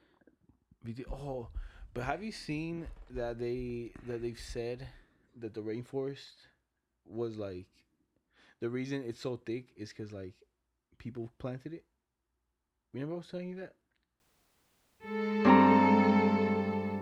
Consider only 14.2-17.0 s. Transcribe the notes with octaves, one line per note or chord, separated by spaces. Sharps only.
G#3 A4
G2 C4 A#5